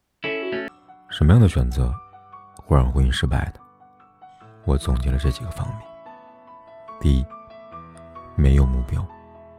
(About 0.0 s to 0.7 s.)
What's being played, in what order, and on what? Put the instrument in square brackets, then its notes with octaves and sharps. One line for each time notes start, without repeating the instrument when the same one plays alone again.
[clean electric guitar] C#4 E4 [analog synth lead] A4
[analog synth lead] F#4
[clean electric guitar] A3 C#4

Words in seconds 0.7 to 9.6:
什么样的选择会让婚姻失败的？我总结了这几个方面。第一，没有目标。